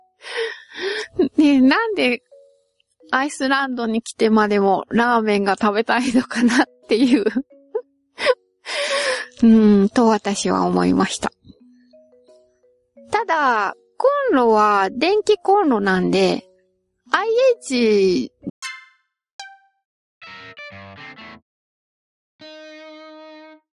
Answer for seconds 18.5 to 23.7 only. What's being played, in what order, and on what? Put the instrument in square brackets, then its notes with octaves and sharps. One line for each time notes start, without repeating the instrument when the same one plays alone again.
[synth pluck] C6 E6 F#6 G6 A6 C7
G5
[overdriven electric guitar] A#4 E5
D5
G2
D3 C4
E2 A3
[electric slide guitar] D#4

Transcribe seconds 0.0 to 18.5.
ねえ、なんでアイスランドに来てまでもラーメンが食べたいのかなっていううーん、と私は思いました。ただ、コンロは電気コンロなんで、IH